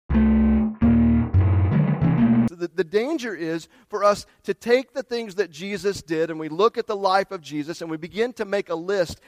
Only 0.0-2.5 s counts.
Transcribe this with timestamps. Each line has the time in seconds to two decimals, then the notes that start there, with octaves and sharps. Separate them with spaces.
0.10 C2 A3
0.82 D#2 A#2 A#3
1.34 F#2 A2
1.71 D3 D#3 F#3 G#3
2.01 C3 E3 B3 C#4
2.18 B2 G3 A3 A#3